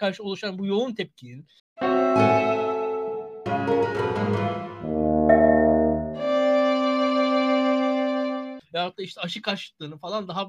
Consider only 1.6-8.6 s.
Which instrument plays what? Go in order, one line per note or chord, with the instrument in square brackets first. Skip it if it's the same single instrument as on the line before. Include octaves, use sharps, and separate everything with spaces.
[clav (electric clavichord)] C4 F#4 C#5 [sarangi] E5
[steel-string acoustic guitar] A4 F#5 G#5
[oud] C#3 G#3 F4
C#4 A#4
G#3
F2 B2 B4
G#2 G#3 A#3
E3 F4
[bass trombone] D#2
[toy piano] E5
[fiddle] C4 D5